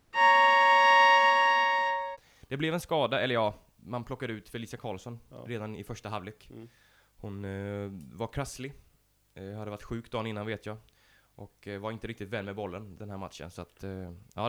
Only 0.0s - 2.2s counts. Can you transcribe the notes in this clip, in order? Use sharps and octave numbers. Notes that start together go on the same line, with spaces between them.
C#5 A#5